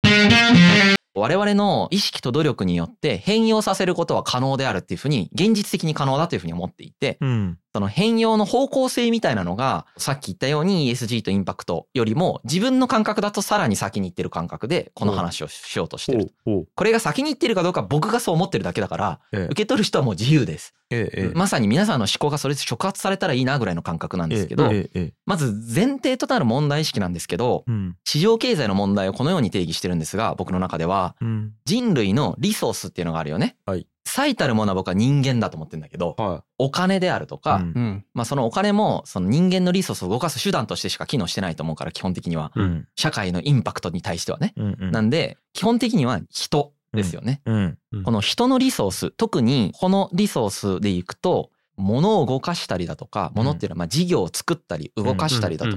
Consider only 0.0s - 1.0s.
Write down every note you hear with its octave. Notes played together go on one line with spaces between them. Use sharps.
G#3
A#3
F3
G#3
G3